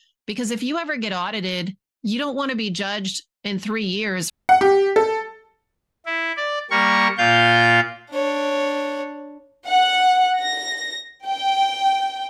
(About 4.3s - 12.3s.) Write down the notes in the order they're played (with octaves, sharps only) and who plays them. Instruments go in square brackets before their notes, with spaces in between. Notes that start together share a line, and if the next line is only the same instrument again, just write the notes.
[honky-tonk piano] F#5
G4
A4
[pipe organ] E4
D5
G3 A#3 A#4 C#6
A#2 F4 F5 G6
[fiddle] D4 C#5
[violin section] F#5
A#6
G5